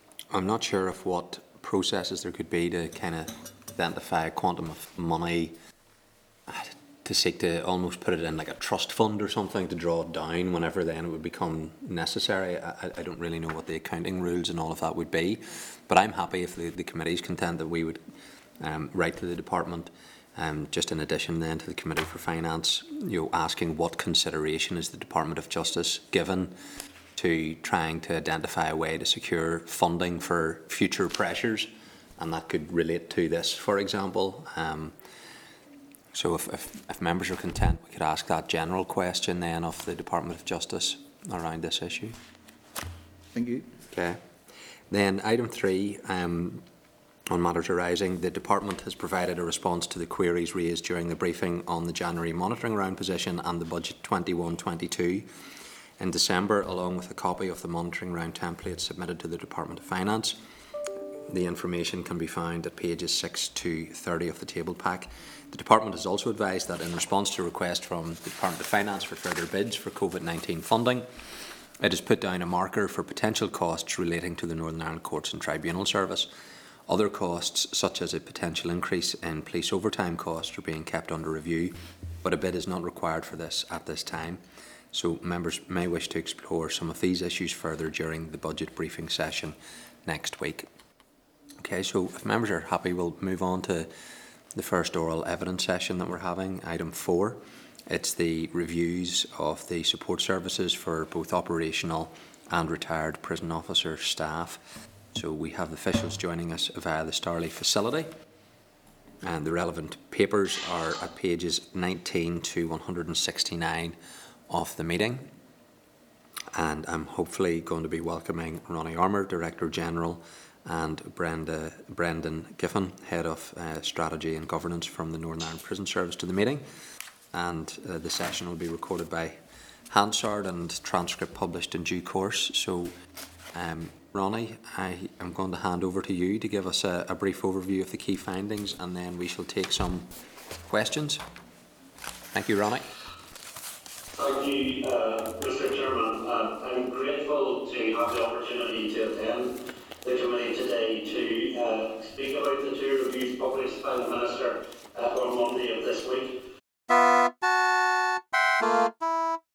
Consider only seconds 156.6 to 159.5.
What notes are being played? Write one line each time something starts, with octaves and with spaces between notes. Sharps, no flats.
B3 F4 E5
F#4 A5
E5 F#5 G5 C6
A3 A#3 F4
E4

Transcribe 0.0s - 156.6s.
I'm not sure of what processes there could be to kind of identify a quantum of money uh, to seek to almost put it in like a trust fund or something to draw down whenever then it would become necessary. I, I- I don't really know what the accounting rules and all of that would be, but I'm happy if the, the committee's content that we would um, write to the department, um, just in addition then to the Committee for Finance, you know, asking what consideration is the Department of Justice given to trying to identify a way to secure funding for future pressures, and that could relate to this, for example. Um, so if, if, if members are content, we could ask that general question then of the Department of Justice around this issue. Thank you. Okay. Then item three, um, on matters arising, the department has provided a response to the queries raised during the briefing on the January monitoring round position and the budget 21-22 in December, along with a copy of the monitoring round template submitted to the Department of Finance. The information can be found at pages 6 to 30 of the table pack. The department has also advised that in response to a request from the Department of Finance for further bids for COVID-19 funding, it has put down a marker for potential costs relating to the Northern Ireland Courts and Tribunal Service. Other costs, such as a potential increase in police overtime costs, are being kept under review, but a bid is not required for this at this time. So members may wish to explore some of these issues further during the budget briefing session next week. Okay, so if members are happy, we'll move on to the first oral evidence session that we're having, item four. It's the reviews of the support services for both operational and retired prison officer staff. So we have the officials joining us via the Starleaf facility. And the relevant papers are at pages 19 to 169 of the meeting. And I'm hopefully going to be welcoming Ronnie Armour, Director General, and Brenda, Brendan Giffen, Head of uh, Strategy and Governance from the Northern Ireland Prison Service to the meeting. And uh, the session will be recorded by Hansard and transcript published in due course. So, um, Ronnie, I am going to hand over to you to give us a, a brief overview of the key findings and then we shall take some questions. Thank you, Ronnie. Thank you, uh, Mr Chairman. Uh, I'm grateful to have the opportunity to attend the committee today to uh, speak about the two reviews published by the Minister uh, on Monday of this week.